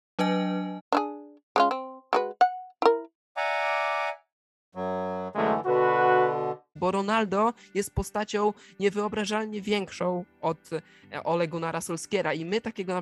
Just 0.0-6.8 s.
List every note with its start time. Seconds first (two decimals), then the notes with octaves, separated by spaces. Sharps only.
0.19 F#3 D4 B4 D#5 G#5
0.92 D4 E4 G#4
1.56 G#3 C#4 F4
1.71 C4
2.13 G#3 F#4 B4
2.41 F#5
2.82 E4 A#4
3.37 D5 E5 F#5 G#5 A#5 D6
4.75 F#2 F#3
5.35 F#2 D3 E3 G#3 A3
5.66 B2 D3 F#4 B4